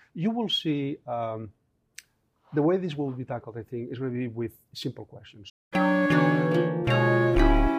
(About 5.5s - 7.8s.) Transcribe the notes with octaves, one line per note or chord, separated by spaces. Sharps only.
F#3 D4 C#5 G5
B2 D3 E3 D#4
F3 A#3
B2 G#3 F4 C#5 A#5
D1 F#3 C#4 E4 G4 B5